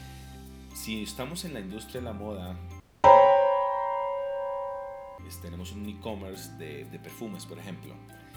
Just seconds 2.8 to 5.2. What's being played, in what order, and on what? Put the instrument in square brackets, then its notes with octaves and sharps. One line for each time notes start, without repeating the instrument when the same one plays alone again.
[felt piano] C5 C#5 G5 A#5 B5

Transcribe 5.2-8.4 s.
tenemos un e-commerce de, perfumes, por ejemplo,